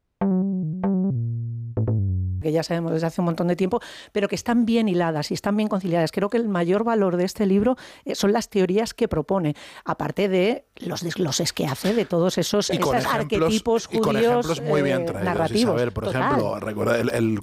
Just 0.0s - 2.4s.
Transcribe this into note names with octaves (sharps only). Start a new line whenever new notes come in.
G3
F#3
G3
F#3
D#3
F#3
G3
F#3
G3
C3
A#2
A2
A2
G2
F#2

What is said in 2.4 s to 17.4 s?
que ya sabemos desde hace un montón de tiempo, pero que están bien hiladas y están bien conciliadas. Creo que el mayor valor de este libro eh, son las teorías que propone, aparte de los desgloses que hace de todos esos, arquetipos judíos y con ejemplos muy bien traídos, narrativos. por ejemplo, recuerda el,